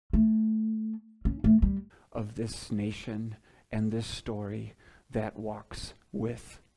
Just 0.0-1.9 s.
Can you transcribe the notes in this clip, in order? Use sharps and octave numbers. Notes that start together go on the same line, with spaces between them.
A3
C#4
A3
G3